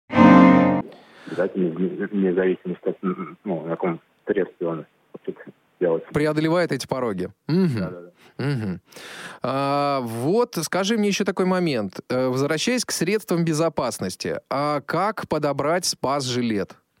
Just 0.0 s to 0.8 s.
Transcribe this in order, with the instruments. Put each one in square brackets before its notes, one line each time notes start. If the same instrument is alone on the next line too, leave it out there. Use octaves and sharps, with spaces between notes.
[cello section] F#2 C#3 A#3 C4 D4 D#4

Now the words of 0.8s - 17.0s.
обязательно, вне зависимости от, ну, на каком средстве он делать. Преодолевает эти пороги. Угу. Да, да, да. Угу. А, вот, скажи мне еще такой момент. Э, возвращаясь к средствам безопасности, а как подобрать спас-жилет?